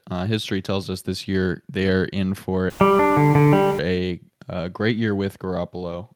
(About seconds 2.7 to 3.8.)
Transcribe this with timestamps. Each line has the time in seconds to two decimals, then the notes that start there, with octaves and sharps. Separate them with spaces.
2.81 G3
2.99 D4
3.17 D3
3.35 D3
3.53 G3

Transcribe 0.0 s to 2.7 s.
Uh, history tells us this year they're in for